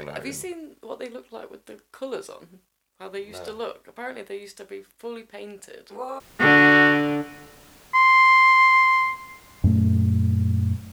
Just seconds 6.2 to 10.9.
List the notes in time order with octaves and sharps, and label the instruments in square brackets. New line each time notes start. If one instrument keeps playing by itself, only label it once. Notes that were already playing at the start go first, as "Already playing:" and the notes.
[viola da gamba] D3 [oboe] F#4
[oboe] C6
[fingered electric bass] F#2 A#2 A3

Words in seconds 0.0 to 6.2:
You know, Have you and- seen what they look like with the colours on? How they used to No. look? Apparently, they used to be fully painted, Whoa.